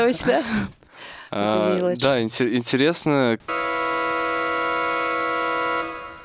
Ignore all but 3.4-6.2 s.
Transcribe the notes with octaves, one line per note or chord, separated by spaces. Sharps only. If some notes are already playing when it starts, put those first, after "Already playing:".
E4 B4 C#5 D#5 F5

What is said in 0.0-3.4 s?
точно. А, Village. Да, инте- интересно,